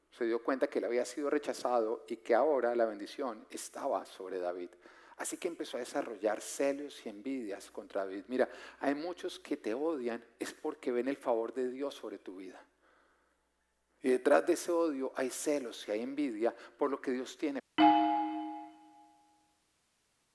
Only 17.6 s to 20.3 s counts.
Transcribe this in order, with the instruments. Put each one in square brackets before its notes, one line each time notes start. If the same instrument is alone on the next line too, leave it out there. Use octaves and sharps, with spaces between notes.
[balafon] D#4 F5 G#5